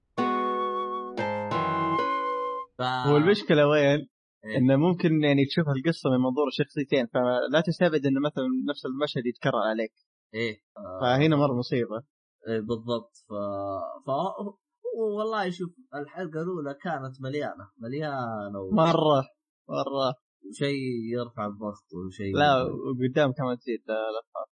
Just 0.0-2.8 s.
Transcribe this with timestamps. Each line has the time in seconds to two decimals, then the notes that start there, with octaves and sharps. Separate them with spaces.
0.18 G#3 B3 F#4 C#6
1.17 G#2 C5 A5
1.51 F#2 D#3 E3 C6
1.98 C#4 B4